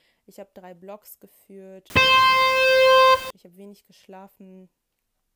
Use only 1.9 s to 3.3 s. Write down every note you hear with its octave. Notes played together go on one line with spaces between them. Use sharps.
C5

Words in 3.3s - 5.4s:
Ich habe wenig geschlafen.